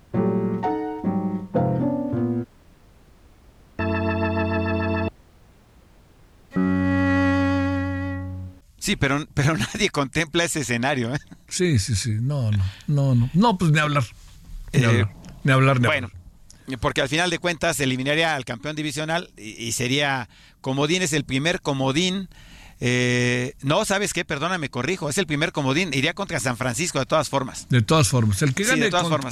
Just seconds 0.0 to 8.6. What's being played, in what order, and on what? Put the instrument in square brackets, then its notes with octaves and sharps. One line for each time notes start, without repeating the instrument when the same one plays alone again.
[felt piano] A#2 F#3 G3 A3 G4
D#4 A4 F#5 A#5
G#2 F#3 G3
F2 G#2 C3 B4 F5
B3 C#4 D4
A#2 B3
[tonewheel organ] F#2 A3 E4 A5
[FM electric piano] F#2 [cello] C#4